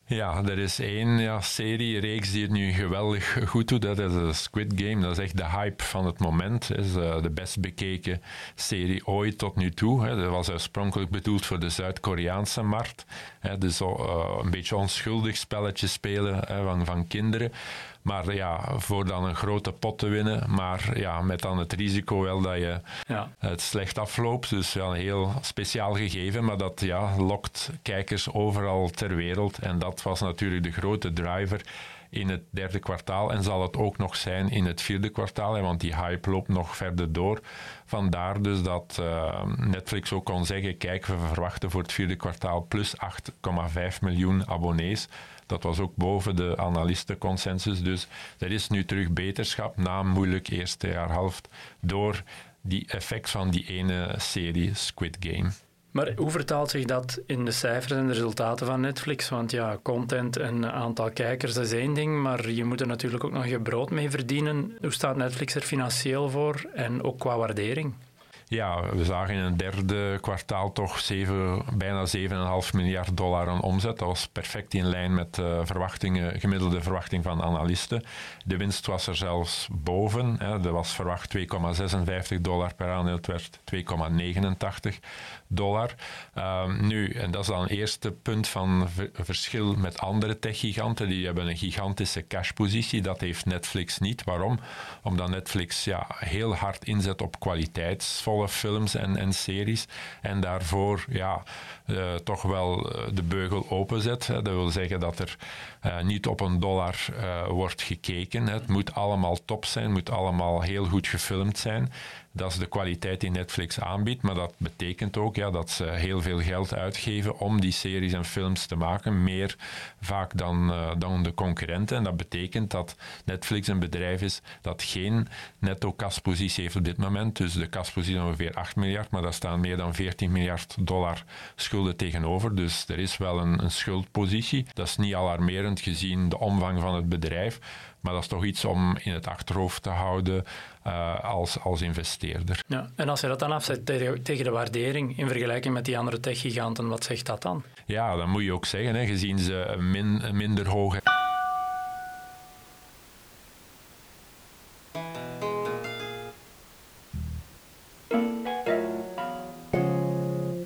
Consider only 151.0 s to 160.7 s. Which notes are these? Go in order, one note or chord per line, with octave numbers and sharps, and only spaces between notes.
F#5 D6
E3
B2
G#3
A#2
F5
G#4
D#1
A#3 C4 E4 A4 A#4 D5
B4 F#5 G#5
A2 F#3 F4 A#4 D#5 E5
E2 F5 B5
C#3 F3 G#3 F#5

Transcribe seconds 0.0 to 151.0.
Ja, er is één ja, serie, reeks die het nu geweldig goed doet. Dat is Squid Game. Dat is echt de hype van het moment. Dat is uh, de best bekeken serie ooit tot nu toe. Hè. Dat was oorspronkelijk bedoeld voor de Zuid-Koreaanse markt. Hè. Dus uh, een beetje onschuldig spelletje spelen van, van kinderen. Maar ja, voor dan een grote pot te winnen, maar ja, met dan het risico wel dat je ja. het slecht afloopt. Dus ja, een heel speciaal gegeven, maar dat ja, lokt kijkers overal ter wereld. En dat was natuurlijk de grote driver in het derde kwartaal en zal het ook nog zijn in het vierde kwartaal, want die hype loopt nog verder door. Vandaar dus dat uh, Netflix ook kon zeggen, kijk, we verwachten voor het vierde kwartaal plus 8,5 miljoen abonnees. Dat was ook boven de analistenconsensus. Dus er is nu terug beterschap na een moeilijk eerste jaar halft door die effect van die ene serie Squid Game. Maar hoe vertaalt zich dat in de cijfers en de resultaten van Netflix? Want ja, content en aantal kijkers is één ding, maar je moet er natuurlijk ook nog je brood mee verdienen. Hoe staat Netflix er financieel voor en ook qua waardering? Ja, we zagen in een derde kwartaal toch 7, bijna 7,5 miljard dollar aan omzet. Dat was perfect in lijn met de verwachtingen, gemiddelde verwachting van analisten. De winst was er zelfs boven. Hè. Er was verwacht 2,56 dollar per aandeel, het werd 2,89 dollar. Um, nu, en dat is dan het eerste punt van verschil met andere techgiganten. Die hebben een gigantische cashpositie. Dat heeft Netflix niet. Waarom? Omdat Netflix ja, heel hard inzet op kwaliteitsvol films en, en series. En daarvoor ja, uh, toch wel eh, de beugel openzet. Dat wil zeggen dat er uh, niet op een dollar wordt gekeken. Het moet allemaal top zijn, moet allemaal heel goed gefilmd zijn. Dat is de kwaliteit die Netflix aanbiedt, maar dat betekent ook ja, dat ze heel veel geld uitgeven om die series en films te maken, meer vaak dan, dan de concurrenten. En dat betekent dat Netflix een bedrijf is dat geen netto kaspositie heeft op dit moment. Dus de kaspositie is ongeveer 8 miljard, maar daar staan meer dan 14 miljard dollar schulden tegenover. Dus er is wel een, een schuldpositie. Dat is niet alarmerend gezien de omvang van het bedrijf. Maar dat is toch iets om in het achterhoofd te houden uh, als, als investeerder. Ja, en als je dat dan afzet tegen de waardering in vergelijking met die andere techgiganten, wat zegt dat dan? Ja, dan moet je ook zeggen, hè, gezien ze min, minder hoge